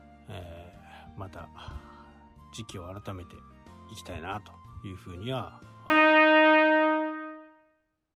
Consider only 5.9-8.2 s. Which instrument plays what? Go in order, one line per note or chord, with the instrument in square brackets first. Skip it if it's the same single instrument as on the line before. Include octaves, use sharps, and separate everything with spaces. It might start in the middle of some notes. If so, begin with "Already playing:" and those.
Already playing: [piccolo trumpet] D#4